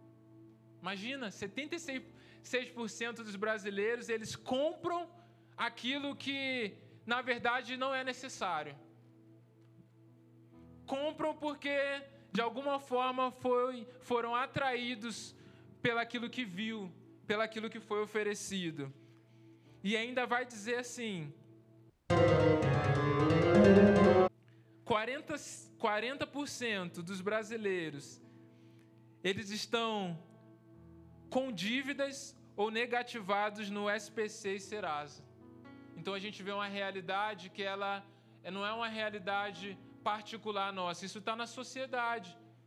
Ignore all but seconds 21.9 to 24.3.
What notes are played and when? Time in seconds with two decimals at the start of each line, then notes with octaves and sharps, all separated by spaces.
22.10 F3
22.17 E3
22.28 D#3
22.40 D#3
22.62 C#3
22.74 D3
22.84 C#3
22.95 D3
23.19 D#3
23.30 E3
23.42 F3
23.55 G#3
23.64 G3
23.76 G#3
23.87 G3
23.96 F3
24.04 F#3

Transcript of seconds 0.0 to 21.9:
Imagina, 76% dos brasileiros, eles compram aquilo que na verdade não é necessário. Compram porque de alguma forma foi, foram atraídos pelaquilo que viu, pelaquilo que foi oferecido. E ainda vai dizer assim: